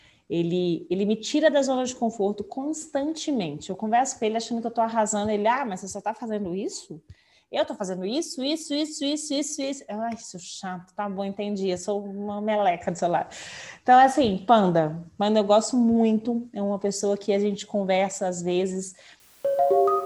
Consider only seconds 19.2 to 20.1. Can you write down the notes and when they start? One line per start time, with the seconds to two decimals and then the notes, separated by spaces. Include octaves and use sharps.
19.45 C#5
19.59 F5
19.71 G4
19.87 D#6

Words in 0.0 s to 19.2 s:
ele, ele me tira da zona de conforto constantemente. Eu converso com ele achando que eu estou arrasando. Ele, ah, mas você só está fazendo isso? Eu estou fazendo isso, isso, isso, isso, isso, isso. Ai, isso chato, tá bom, entendi. Eu sou uma meleca do celular. Então, assim, Panda. Panda eu gosto muito. É uma pessoa que a gente conversa às vezes,